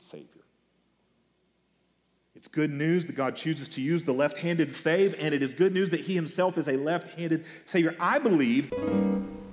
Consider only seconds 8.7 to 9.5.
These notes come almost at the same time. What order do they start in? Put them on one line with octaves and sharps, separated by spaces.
B4 C#4 D#4 A#3 G3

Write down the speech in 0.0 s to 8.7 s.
Savior. It's good news that God chooses to use the left handed to save, and it is good news that he himself is a left handed Savior. I believe